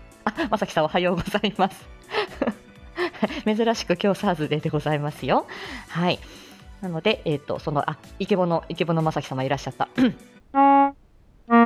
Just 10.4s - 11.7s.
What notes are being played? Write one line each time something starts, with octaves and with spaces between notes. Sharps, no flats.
C#4
A#3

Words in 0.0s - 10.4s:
あ、まさきさんおはようございます。珍しく今日サーズデーでございますよ。はい。なので、えっ、と、その、あ、イケボの、イケボのまさき様いらっしゃった。